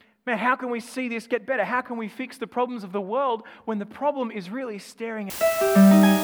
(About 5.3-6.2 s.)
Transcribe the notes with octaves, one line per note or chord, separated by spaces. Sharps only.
E5
G4
G3
D#4
G#5